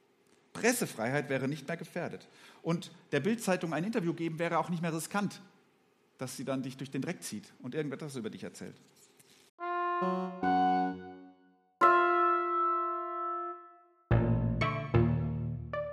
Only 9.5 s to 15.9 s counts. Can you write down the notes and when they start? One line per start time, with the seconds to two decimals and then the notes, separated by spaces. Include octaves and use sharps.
9.61 F4
10.01 F#3
10.43 F#2 F#5
11.81 F4 E5
14.11 A1 A#2
14.61 D3 E5 C#6
14.94 D#2 A#2
15.73 D5